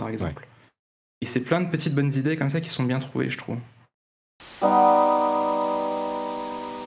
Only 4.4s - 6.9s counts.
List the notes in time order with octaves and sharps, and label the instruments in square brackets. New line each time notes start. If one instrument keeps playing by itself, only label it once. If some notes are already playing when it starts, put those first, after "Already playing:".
[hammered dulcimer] G3 B3 D#4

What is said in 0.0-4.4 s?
par exemple. Et c'est plein de petites bonnes idées comme ça qui sont bien trouvées, je trouve.